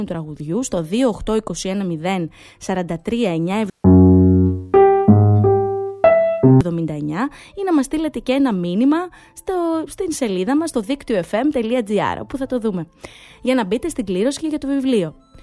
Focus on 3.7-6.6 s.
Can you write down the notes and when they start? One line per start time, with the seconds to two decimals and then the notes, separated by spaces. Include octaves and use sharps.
3.84 F#2
4.74 G4
5.08 G#2
5.44 G4
6.04 E5
6.43 C3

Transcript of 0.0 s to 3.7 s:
τραγουδιού στο 28210 43979